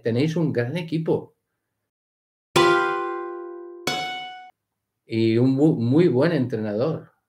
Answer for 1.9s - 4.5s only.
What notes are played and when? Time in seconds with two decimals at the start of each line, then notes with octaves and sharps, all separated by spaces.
2.56 F4 G4 B4 F5
3.87 F#5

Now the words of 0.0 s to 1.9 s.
tenéis un gran equipo